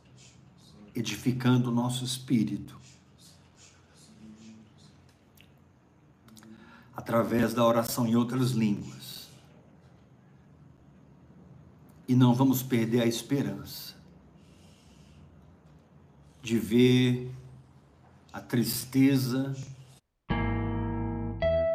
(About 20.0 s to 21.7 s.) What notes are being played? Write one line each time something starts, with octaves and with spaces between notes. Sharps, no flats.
G#1 E3 A#3
E2 E5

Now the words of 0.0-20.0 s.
edificando o nosso espírito através da oração em outras línguas. E não vamos perder a esperança de ver a tristeza